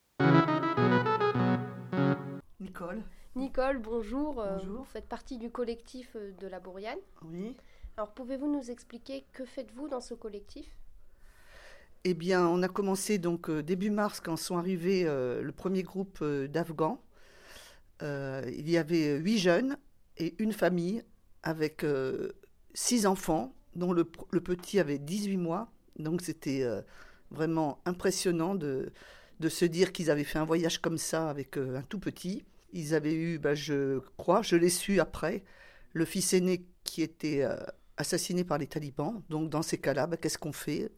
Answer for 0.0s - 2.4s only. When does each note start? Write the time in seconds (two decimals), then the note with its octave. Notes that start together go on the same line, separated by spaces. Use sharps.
0.20 C#3 E3 F#4
0.34 E4
0.48 D#4
0.63 E4
0.77 B2 F#3 G#4
0.91 B4
1.06 A4
1.21 G#4
1.35 B2 F#3
1.92 C#3 F#3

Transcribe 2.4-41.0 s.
Nicole, Nicole, bonjour. euh, Bonjour. Vous faites partie du collectif euh, de la Bourriane. oui. Alors pouvez-vous nous expliquer que faites-vous dans ce collectif? Eh bien, on a commencé donc euh, début mars quand sont arrivés euh, le premier groupe euh, d'Afghans. Euh, il y avait huit jeunes et une famille avec euh, six enfants, dont le, petit avait 18 mois. Donc c'était euh, vraiment impressionnant de, se dire qu'ils avaient fait un voyage comme ça avec euh, un tout petit. Ils avaient eu, bah, je crois, je l'ai su après, le fils aîné qui était assassiné par les talibans. Donc dans ces cas-là, bah, qu'est-ce qu'on fait?